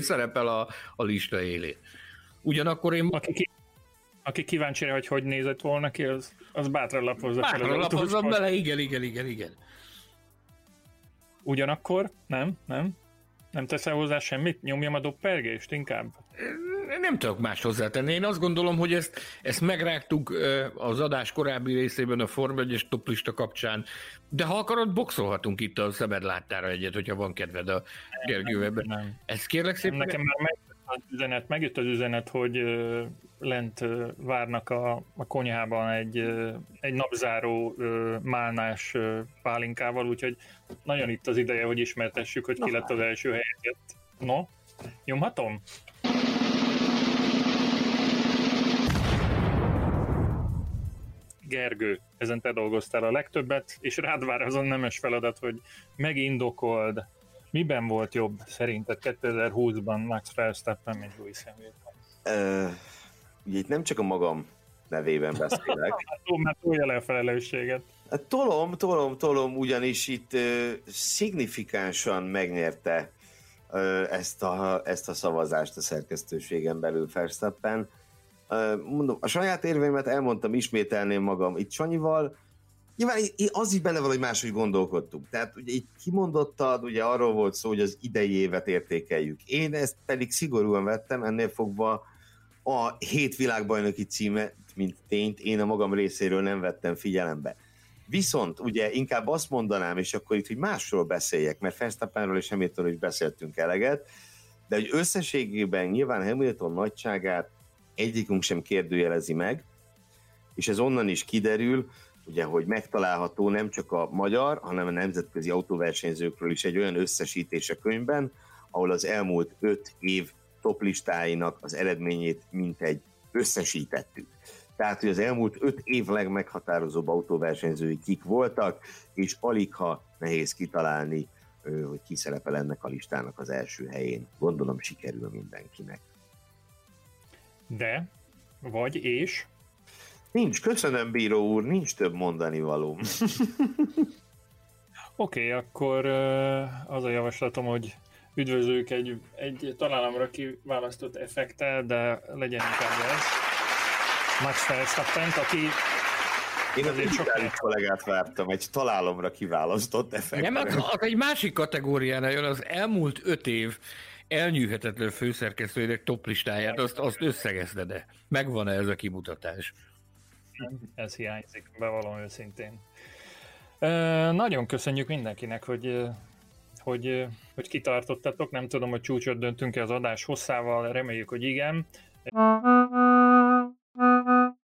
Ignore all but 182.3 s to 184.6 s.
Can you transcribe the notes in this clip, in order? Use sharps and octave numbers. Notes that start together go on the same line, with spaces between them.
A3
B3
B3
B3
B3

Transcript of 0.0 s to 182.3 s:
szerepel a, a lista élén. Ugyanakkor én... Aki, ki, aki kíváncsi hogy hogy nézett volna ki, az, az bátran lapozza Bátran lapozza bele, igen, igen, igen, igen. Ugyanakkor, nem, nem, nem teszel hozzá semmit? Nyomjam a doppergést inkább? Nem tudok más hozzátenni. Én azt gondolom, hogy ezt, ezt megrágtuk az adás korábbi részében a Form 1 toplista kapcsán, de ha akarod, boxolhatunk itt a szemed láttára egyet, hogyha van kedved a Gergővel. Ezt kérlek szépen. Nekem már meg, az üzenet, megjött az üzenet, hogy lent várnak a, a konyhában egy, egy napzáró málnás pálinkával, úgyhogy nagyon itt az ideje, hogy ismertessük, hogy ki lett az első helyet. No, nyomhatom? Gergő, ezen te dolgoztál a legtöbbet, és rád vár azon nemes feladat, hogy megindokold, Miben volt jobb szerinted 2020-ban Max Verstappen, mint Louis Hamilton? Uh, itt nem csak a magam nevében beszélek. Mert tolja le a felelősséget. Hát tolom, tolom, tolom, ugyanis itt uh, szignifikánsan megnyerte uh, ezt, a, ezt a szavazást a szerkesztőségen belül Verstappen. Uh, mondom, a saját érveimet elmondtam, ismételném magam itt Sanyival, Nyilván az is benne van, hogy máshogy gondolkodtunk. Tehát ugye itt kimondottad, ugye arról volt szó, hogy az idei évet értékeljük. Én ezt pedig szigorúan vettem, ennél fogva a hét világbajnoki címet, mint tényt én a magam részéről nem vettem figyelembe. Viszont ugye inkább azt mondanám, és akkor itt, hogy másról beszéljek, mert Verstappenről és Hamiltonról is beszéltünk eleget, de hogy összességében nyilván Hamilton nagyságát egyikünk sem kérdőjelezi meg, és ez onnan is kiderül, ugye, hogy megtalálható nem csak a magyar, hanem a nemzetközi autóversenyzőkről is egy olyan összesítés a könyvben, ahol az elmúlt öt év toplistáinak az eredményét mintegy összesítettük. Tehát, hogy az elmúlt öt év legmeghatározóbb autóversenyzői kik voltak, és alig ha nehéz kitalálni, hogy ki szerepel ennek a listának az első helyén. Gondolom sikerül mindenkinek. De, vagy és? Nincs, köszönöm, bíró úr, nincs több mondani való. Oké, okay, akkor az a javaslatom, hogy üdvözlők egy, egy találomra kiválasztott effektel, de legyen inkább ez. Max verstappen aki én az egy kollégát vártam, egy találomra kiválasztott effektel. Nem, az, az egy másik kategóriánál jön, az elmúlt öt év elnyűhetetlen főszerkesztőjének toplistáját, azt, azt összegezde, de megvan-e ez a kimutatás? Ez hiányzik, bevallom őszintén. nagyon köszönjük mindenkinek, hogy hogy, hogy kitartottatok, nem tudom, hogy csúcsot döntünk-e az adás hosszával, reméljük, hogy igen,